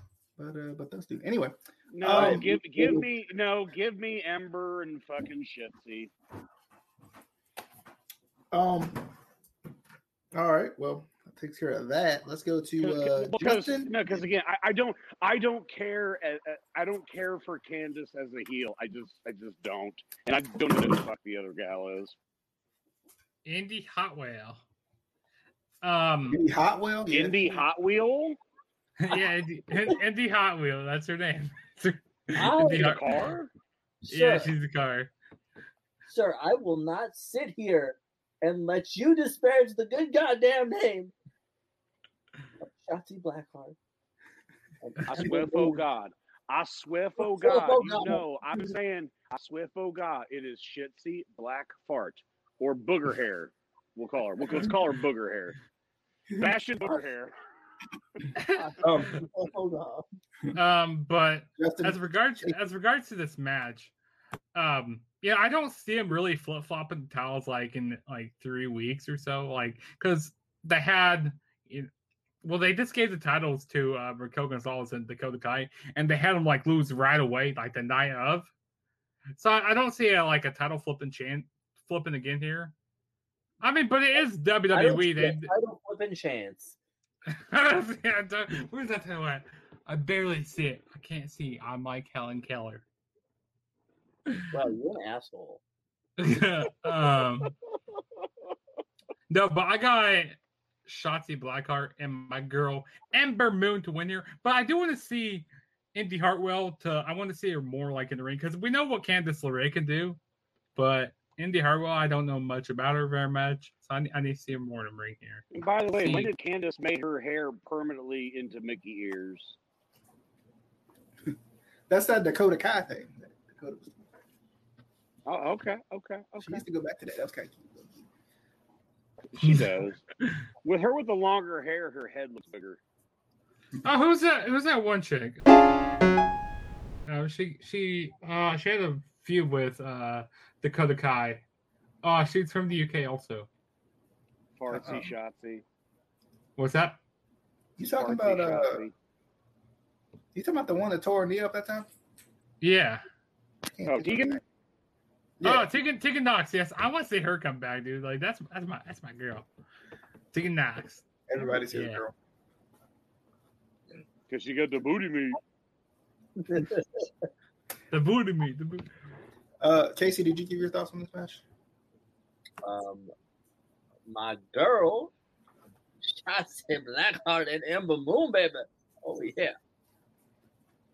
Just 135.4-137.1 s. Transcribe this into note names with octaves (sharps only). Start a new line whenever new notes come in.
C#4 D4 F4 G#4 F5 A5
F#3
G#5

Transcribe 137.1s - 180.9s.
Uh, she she uh she had a feud with uh Dakota Kai. Oh, she's from the UK also. Fartsy, Uh-oh. Shotzi. What's that? You talking Fartsy, about uh? You talking about the one that tore her knee up that time? Yeah. Oh, Tegan? Yeah. Oh, Tegan Tegan Knox. Yes, I want to see her come back, dude. Like that's that's my that's my girl. Tegan Knox. Everybody's his Yeah. girl. Because she got the booty meat. The booty me. The booty. Uh, Casey, did you give your thoughts on this match? um, my girl, Shotzi Blackheart and Ember Moon, baby. Oh yeah.